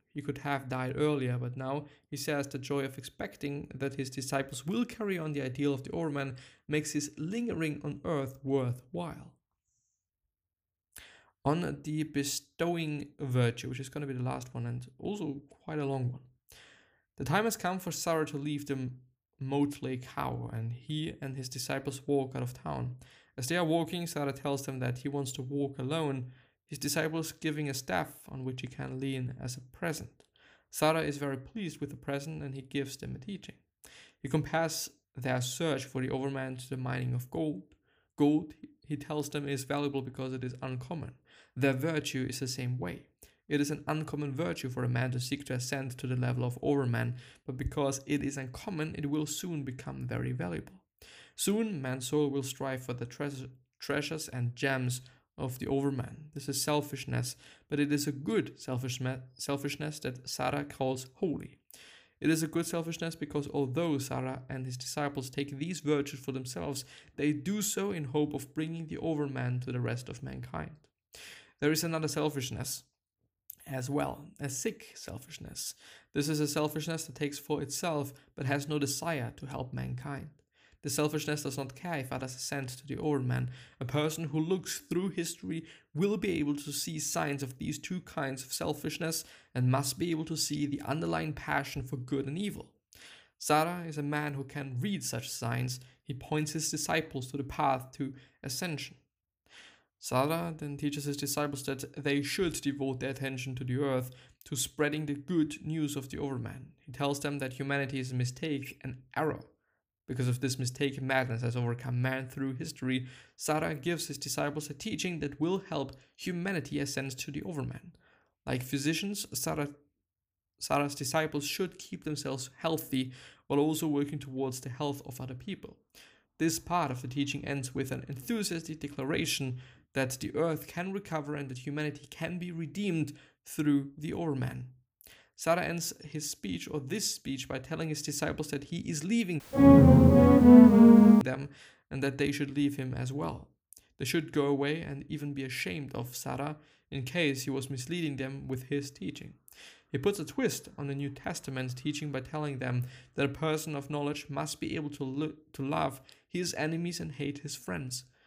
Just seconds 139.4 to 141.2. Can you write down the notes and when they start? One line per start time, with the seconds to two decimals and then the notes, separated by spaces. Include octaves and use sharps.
139.55 F1 E2 C#3 B3 C#4
139.84 A#3 C4
140.14 B3 C#4
140.43 A3 B3
140.72 G#3 A#3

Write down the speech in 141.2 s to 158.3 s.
them and that they should leave him as well. They should go away and even be ashamed of Sarah in case he was misleading them with his teaching. He puts a twist on the New Testament teaching by telling them that a person of knowledge must be able to, lo- to love his enemies and hate his friends.